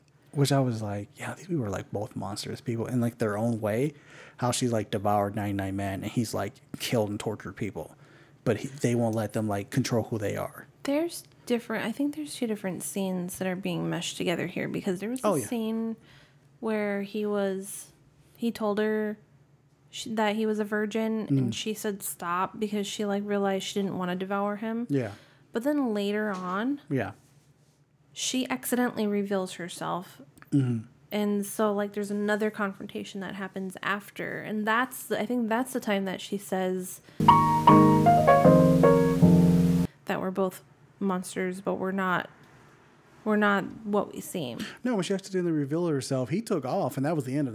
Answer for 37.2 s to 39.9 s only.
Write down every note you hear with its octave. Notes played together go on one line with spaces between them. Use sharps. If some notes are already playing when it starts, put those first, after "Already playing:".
Already playing: G#2 D#3 A#3
A#5 C#6
G#2 D#3 A#3 D#4 A#5 C#6
F5
D#5
C#5 F5
F2 C3 D#3 C5 D#5
A#4 C#5
F2 C3 D#3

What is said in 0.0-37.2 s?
Which I was like, yeah, these people are like both monstrous people in like their own way. How she like devoured ninety nine men, and he's like killed and tortured people, but he, they won't let them like control who they are. There's different. I think there's two different scenes that are being meshed together here because there was a Oh, yeah. scene where he was, he told her sh that he was a virgin, Mm. and she said stop because she like realized she didn't want to devour him. Yeah, But then later on, Yeah. She accidentally reveals herself. Mm-hmm. And so like there's another confrontation that happens after. And that's the- I think that's the time that she says